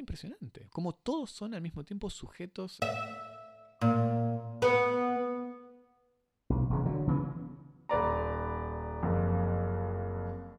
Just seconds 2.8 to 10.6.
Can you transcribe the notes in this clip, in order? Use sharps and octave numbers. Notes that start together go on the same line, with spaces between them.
E5
A#2
B3
B1
E1 C#3
D3 F#3
C#3 E3 B3
D#1 B4 D5 A#5
F#1 F2